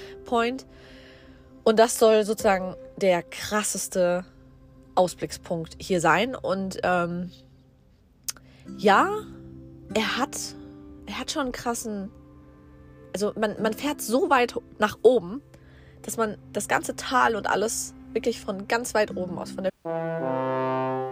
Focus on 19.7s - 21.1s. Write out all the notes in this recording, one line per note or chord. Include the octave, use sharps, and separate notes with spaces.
E3
C3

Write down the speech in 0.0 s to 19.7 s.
Point. Und das soll sozusagen der krasseste Ausblickspunkt hier sein. Und ähm, ja, er hat, er hat schon einen krassen, also man, man fährt so weit nach oben, dass man das ganze Tal und alles wirklich von ganz weit oben aus, von der